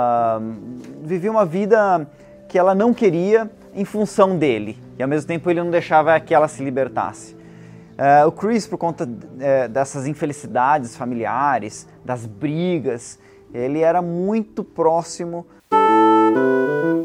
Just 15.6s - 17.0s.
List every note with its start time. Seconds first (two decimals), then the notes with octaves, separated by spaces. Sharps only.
15.72 G2 A4
15.88 A2
16.35 C3 B4
16.67 D3
16.82 E3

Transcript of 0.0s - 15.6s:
vivia uma vida que ela não queria em função dele e ao mesmo tempo ele não deixava que ela se libertasse. Uh, o Chris, por conta uh, dessas infelicidades familiares, das brigas, ele era muito próximo